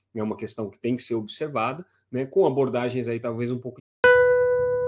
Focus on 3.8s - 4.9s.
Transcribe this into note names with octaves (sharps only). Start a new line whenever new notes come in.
B4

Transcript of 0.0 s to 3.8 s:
é uma questão que tem que ser observada, né, com abordagens aí talvez um pouco